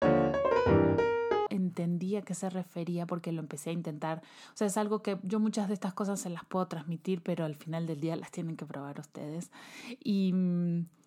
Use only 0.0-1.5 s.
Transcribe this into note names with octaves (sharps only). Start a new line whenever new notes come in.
D#2 D3 F3 C#5
C#5
C5
A#4
B4
G#1 G2 E3 G3 A#4
A#4
G#4